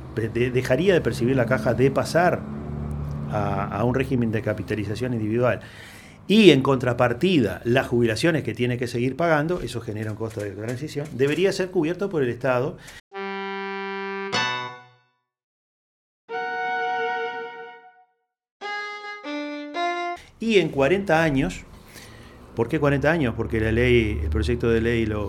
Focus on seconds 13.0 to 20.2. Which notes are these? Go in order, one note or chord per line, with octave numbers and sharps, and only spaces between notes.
G3
B2 F#5 A5
A#4 F#5
G#4
D4
F4